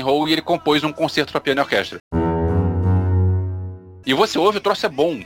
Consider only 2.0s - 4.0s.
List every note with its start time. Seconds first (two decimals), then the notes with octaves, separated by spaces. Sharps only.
2.13 E2
2.48 F#2
2.84 F#2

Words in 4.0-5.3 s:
E você ouve, o troço é bom.